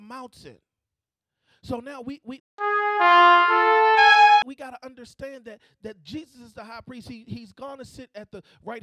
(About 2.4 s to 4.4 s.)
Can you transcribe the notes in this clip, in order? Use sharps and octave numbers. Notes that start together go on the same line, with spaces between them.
G#4
F4
A4
G#5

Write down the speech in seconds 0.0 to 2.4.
mountain. So now we we,